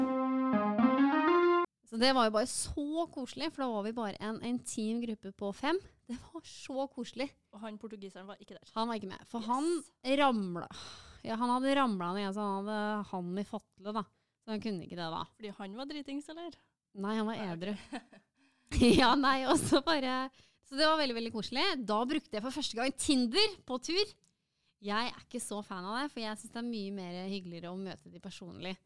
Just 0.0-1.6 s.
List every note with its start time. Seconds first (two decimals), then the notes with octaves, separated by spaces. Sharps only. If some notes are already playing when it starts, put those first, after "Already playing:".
Already playing: C4
0.53 G#3
0.78 A#3
0.83 C4
0.98 C#4
1.12 D#4
1.28 F4
1.43 F4